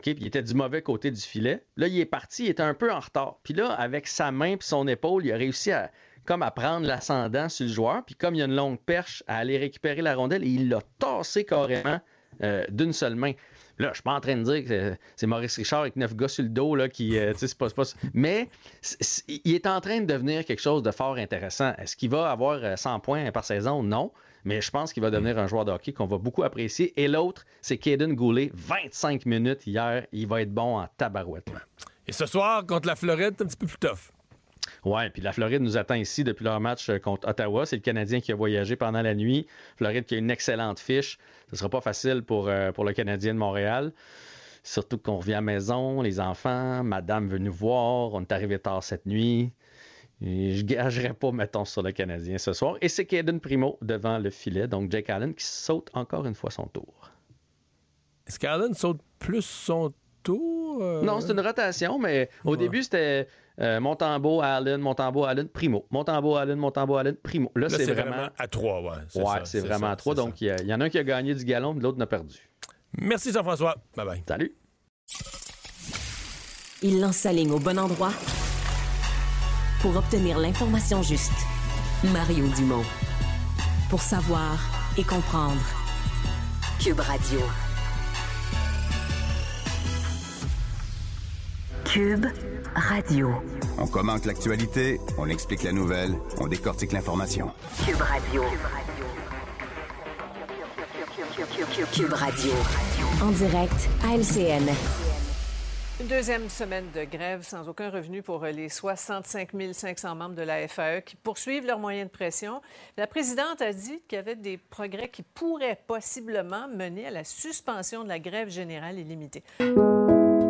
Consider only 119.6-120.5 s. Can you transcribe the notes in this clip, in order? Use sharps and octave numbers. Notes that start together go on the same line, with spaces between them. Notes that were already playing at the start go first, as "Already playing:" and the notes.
Already playing: B3
G#3
E4